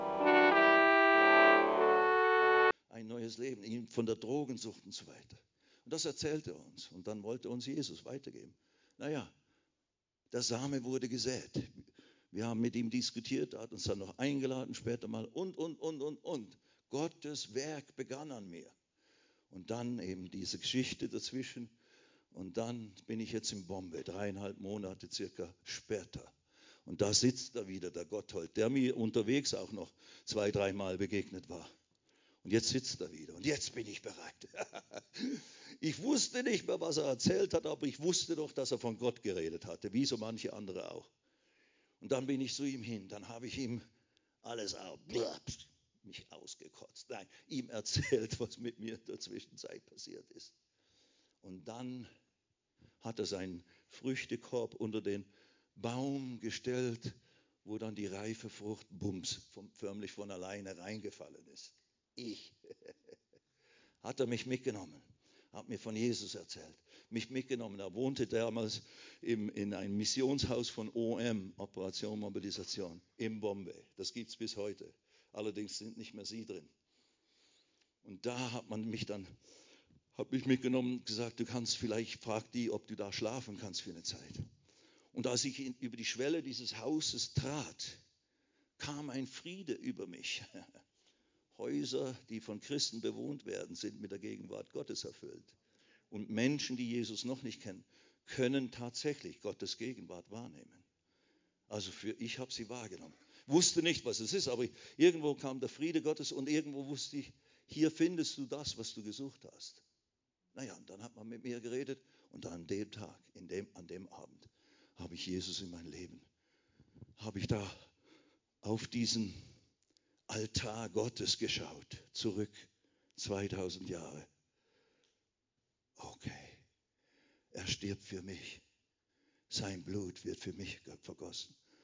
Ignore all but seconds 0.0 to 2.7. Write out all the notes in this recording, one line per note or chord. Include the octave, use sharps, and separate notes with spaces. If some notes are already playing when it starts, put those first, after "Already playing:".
Already playing: F#2 E3 G3
D4 F#4
E4 G4
D2 D3 F#3 A3
F#4 A4
B2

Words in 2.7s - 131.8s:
ein neues Leben, ihn von der Drogensucht und so weiter. Und das erzählte er uns. Und dann wollte uns Jesus weitergeben. Naja, der Same wurde gesät. Wir haben mit ihm diskutiert, er hat uns dann noch eingeladen später mal und, und, und, und, und. Gottes Werk begann an mir. Und dann eben diese Geschichte dazwischen. Und dann bin ich jetzt in Bombay, dreieinhalb Monate circa später. Und da sitzt da wieder, der Gotthold, der mir unterwegs auch noch zwei, dreimal begegnet war. Und jetzt sitzt er wieder. Und jetzt bin ich bereit. ich wusste nicht mehr, was er erzählt hat, aber ich wusste doch, dass er von Gott geredet hatte, wie so manche andere auch. Und dann bin ich zu ihm hin. Dann habe ich ihm alles auf, mich ausgekotzt. Nein, ihm erzählt, was mit mir in der Zwischenzeit passiert ist. Und dann hat er seinen Früchtekorb unter den Baum gestellt, wo dann die reife Frucht bums förmlich von alleine reingefallen ist ich. Hat er mich mitgenommen, hat mir von Jesus erzählt, mich mitgenommen. Er wohnte damals im, in einem Missionshaus von OM, Operation Mobilisation, in Bombay. Das gibt es bis heute. Allerdings sind nicht mehr sie drin. Und da hat man mich dann, hat mich mitgenommen und gesagt, du kannst vielleicht, frag die, ob du da schlafen kannst für eine Zeit. Und als ich in, über die Schwelle dieses Hauses trat, kam ein Friede über mich. Häuser, die von Christen bewohnt werden, sind mit der Gegenwart Gottes erfüllt. Und Menschen, die Jesus noch nicht kennen, können tatsächlich Gottes Gegenwart wahrnehmen. Also für ich habe sie wahrgenommen. Wusste nicht, was es ist, aber irgendwo kam der Friede Gottes und irgendwo wusste ich, hier findest du das, was du gesucht hast. Naja, und dann hat man mit mir geredet und an dem Tag, in dem, an dem Abend, habe ich Jesus in mein Leben, habe ich da auf diesen Altar Gottes geschaut, zurück 2000 Jahre. Okay, er stirbt für mich. Sein Blut wird für mich vergossen,